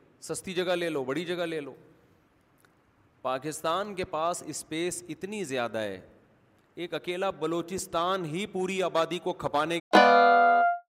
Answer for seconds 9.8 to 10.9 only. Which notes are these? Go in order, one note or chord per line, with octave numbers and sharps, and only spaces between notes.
G#3 B3 D5 F5